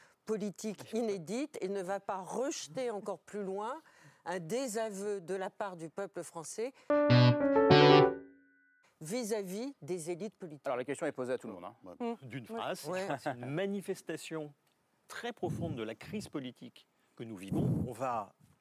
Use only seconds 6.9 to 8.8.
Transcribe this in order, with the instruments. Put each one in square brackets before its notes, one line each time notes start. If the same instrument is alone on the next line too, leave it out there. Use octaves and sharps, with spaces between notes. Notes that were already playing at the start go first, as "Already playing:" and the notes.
Already playing: [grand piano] D4
[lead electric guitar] B2
[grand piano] C#4
A4
[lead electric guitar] D3 [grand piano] F#4
[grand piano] B4
G4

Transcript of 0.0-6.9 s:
politique inédite et ne va pas rejeter encore plus loin un désaveu de la part du peuple français